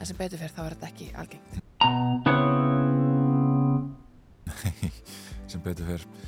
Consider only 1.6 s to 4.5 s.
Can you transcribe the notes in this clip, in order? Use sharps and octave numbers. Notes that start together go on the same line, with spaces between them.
B2 A#5
C#3 B3 C4 E4 C#5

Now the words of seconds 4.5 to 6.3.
Nei, sem betur fer